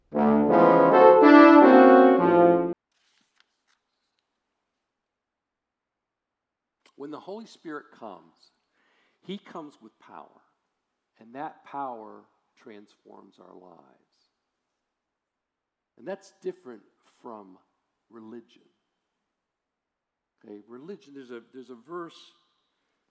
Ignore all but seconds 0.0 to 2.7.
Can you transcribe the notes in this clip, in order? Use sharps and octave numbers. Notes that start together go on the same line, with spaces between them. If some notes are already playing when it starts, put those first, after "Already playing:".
D2
C#3 E3 F3 G#3 B3 C#4
F#4 A4 C5
D4 E4
A#3 C4 C#4 F#4
A1 F3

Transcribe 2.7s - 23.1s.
When the Holy Spirit comes, He comes with power, and that power transforms our lives. And that's different from religion. Okay, religion, there's a, there's a verse